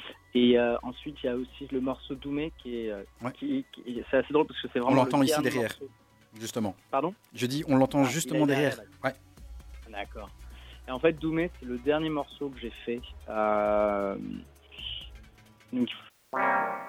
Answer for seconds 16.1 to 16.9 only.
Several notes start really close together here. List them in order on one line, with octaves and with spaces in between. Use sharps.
C3 G3 C#4 A#3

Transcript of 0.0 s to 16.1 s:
Et euh, ensuite, il y a aussi le morceau Doumé qui est, euh, Ouais. qui, qui- c'est assez drôle parce que c'est On vraiment. l'entend le ici derrière. morceau. Justement. Pardon? Je dis, on l'entend Ah, justement derrière. derrière, Ouais. D'accord. Et en fait, Doumé, c'est le dernier morceau que j'ai fait. Euh, donc,